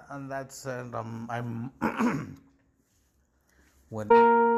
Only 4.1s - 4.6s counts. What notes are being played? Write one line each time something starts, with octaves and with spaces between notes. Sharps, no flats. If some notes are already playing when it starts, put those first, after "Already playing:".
Already playing: A#3 A#4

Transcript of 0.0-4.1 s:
and that said, um, I'm. with